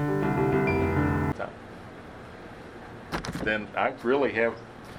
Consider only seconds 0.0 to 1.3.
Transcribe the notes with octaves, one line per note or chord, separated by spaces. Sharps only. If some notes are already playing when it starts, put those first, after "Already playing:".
Already playing: D3
G3
C2
C2
C2
F1 D7
F1
D3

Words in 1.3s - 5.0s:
time, then I really have